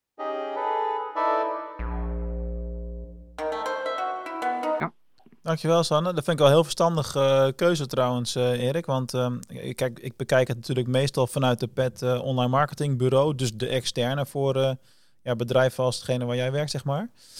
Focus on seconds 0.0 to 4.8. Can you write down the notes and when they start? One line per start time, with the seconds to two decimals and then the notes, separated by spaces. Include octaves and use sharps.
0.19 C#4 D#4 G4 G#4 D#5
0.55 G#4 A4 B4
1.16 D#4 E4 A4 B4 D5 E5
1.79 A#1
3.38 D#3
3.52 A3
3.66 C5
3.86 E5
3.98 F#4
4.26 E4
4.42 B3
4.63 D#4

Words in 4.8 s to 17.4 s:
Dankjewel, Sanne. Dat vind ik wel heel verstandige uh, keuze trouwens, uh, Erik. Want uh, kijk, ik bekijk het natuurlijk meestal vanuit de PET Online Marketing Bureau. Dus de externe voor ja, bedrijven als hetgene waar jij werkt, zeg maar.